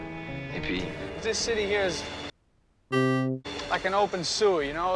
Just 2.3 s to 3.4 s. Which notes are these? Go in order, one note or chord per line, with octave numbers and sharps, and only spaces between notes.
C3 G4